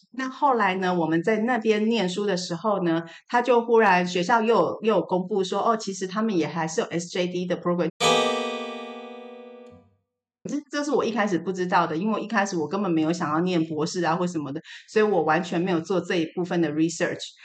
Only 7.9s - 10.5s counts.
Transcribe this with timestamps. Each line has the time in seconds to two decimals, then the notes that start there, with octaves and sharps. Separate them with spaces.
8.01 A#3 B3 G4 A4 D#5 G#5